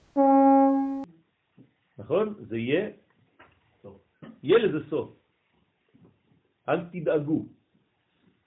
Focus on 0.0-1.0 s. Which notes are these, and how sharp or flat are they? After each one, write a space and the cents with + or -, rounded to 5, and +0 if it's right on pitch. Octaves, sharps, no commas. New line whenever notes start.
C#4 -30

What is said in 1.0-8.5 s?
נכון? זה יהיה, יהיה לזה סוף. אל תדאגו.